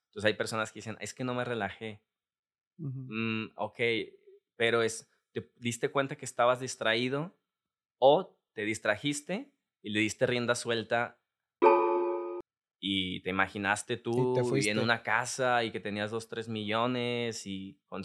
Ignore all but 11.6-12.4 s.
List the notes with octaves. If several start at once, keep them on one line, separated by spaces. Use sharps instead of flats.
F4 G#4 A4 C#5 G#5 A5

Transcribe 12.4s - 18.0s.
y te imaginaste tú en una casa y que tenías dos, tres millones y con